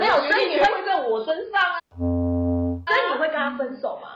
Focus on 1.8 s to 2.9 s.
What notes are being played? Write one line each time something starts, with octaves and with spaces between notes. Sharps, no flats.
F2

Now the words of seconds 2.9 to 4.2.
所以你会跟他分手吗？